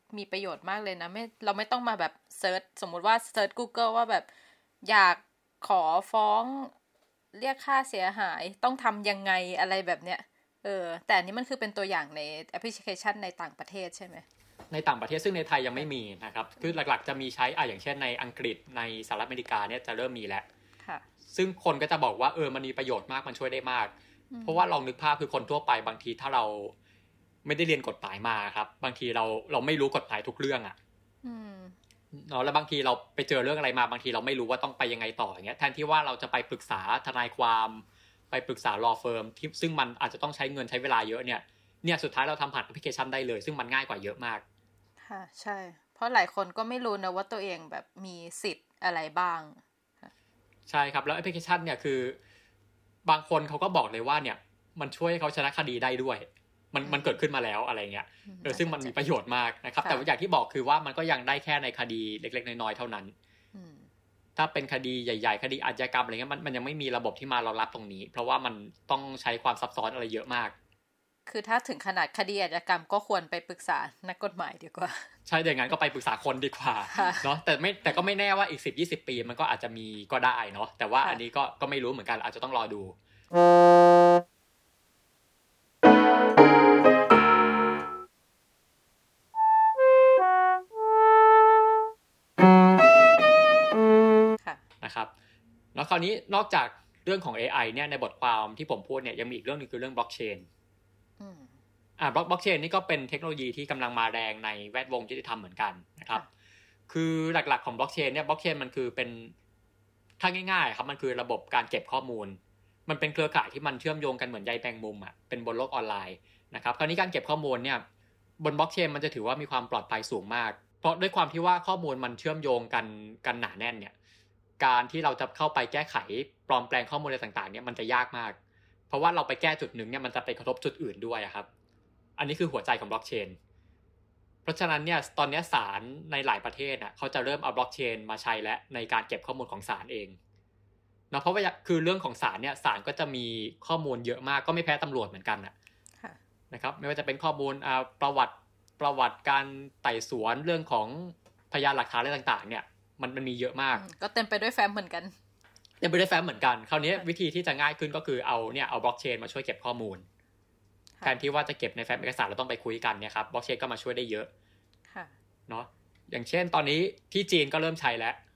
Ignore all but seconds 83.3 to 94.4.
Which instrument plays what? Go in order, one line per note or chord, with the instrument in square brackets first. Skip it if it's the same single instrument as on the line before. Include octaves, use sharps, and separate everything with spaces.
[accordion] F3
[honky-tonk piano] A3 B3 C#4 D#4 B4
D3 C4 D4 D#4 G#4 A#4
C4 G#4 D#5
D2 A#4 E6
[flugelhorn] A5
C5
F#4
A4
[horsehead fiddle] F#3
E5
D#5
A3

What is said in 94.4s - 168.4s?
นะครับแล้วคราวนี้นอกจาก เรื่องของ AI เนี่ยในบทความที่ผมพูดเนี่ยยังมีอีกเรื่องนึงคือเรื่องบล็อกเชน อ่าบล็อกบล็อกเชนนี่ก็เป็นเทคโนโลยีที่กำลังมาแรงในแวดวงยุติธรรมเหมือนกันนะครับคือหลักๆของบล็อกเชนเนี่ยบล็อกเชนมันคือเป็นถ้าง่ายๆครับมันคือระบบการเก็บข้อมูลมันเป็นเครือข่ายที่มันเชื่อมโยงกันเหมือนใยแมงมุมอะเป็นบนโลกออนไลน์นะครับคราวนี้การเก็บข้อมูลเนี่ยบนบล็อกเชนมันจะถือว่ามีความปลอดภัยสูงมาก เพราะด้วยความที่ว่าข้อมูลมันเชื่อมโยงกันกันหนาแน่นเนี่ยการที่เราจะเข้าไปแก้ไขปลอมแปลงข้อมูลอะไรต่างๆเนี่ยมันจะยากมากเพราะว่าเราไปแก้จุดหนึ่งเนี่ยมันจะไปกระทบจุดอื่นด้วยครับอันนี้คือหัวใจของบล็อกเชนเพราะฉะนั้นเนี่ยตอนนี้ศาลในหลายประเทศอะเขาจะเริ่มเอาบล็อกเชนมาใช้และในการเก็บข้อมูลของศาลเองเนาะเพราะว่าคือเรื่องของศาลเนี่ยศาลก็จะมีข้อมูลเยอะมากก็ไม่แพ้ตำรวจเหมือนกันนะนะครับไม่ว่าจะเป็นข้อมูลอ่าประวัติประวัติการไต่สวนเรื่องของพยานหลักฐานอะไรต่างๆ เนี่ยมันมันมีเยอะมาก ก็เต็มไปด้วยแฟ้มเหมือนกันเต็มไปด้วยแฟ้มเหมือนกันคราวนี้วิธีที่จะง่ายขึ้นก็คือเอาเนี่ยเอาบล็อกเชนมาช่วยเก็บข้อมูลแทนที่ว่าจะเก็บในแฟ้มเอกสารเราต้องไปคุยกันเนี่ยครับบล็อกเชนก็มาช่วยได้เยอะเนาะอย่างเช่น ตอนนี้ที่จีนก็เริ่มใช้แล้ว